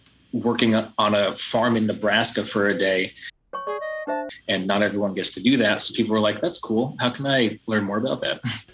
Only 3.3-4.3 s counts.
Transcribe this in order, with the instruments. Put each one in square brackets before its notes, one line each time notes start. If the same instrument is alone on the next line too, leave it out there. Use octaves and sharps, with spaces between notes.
[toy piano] C#5 G#5 C#6
[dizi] G#4 [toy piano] D5 C#6
[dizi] D#5
[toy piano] D4 C5 E5 [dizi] A5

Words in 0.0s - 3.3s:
working on a farm in Nebraska for a day,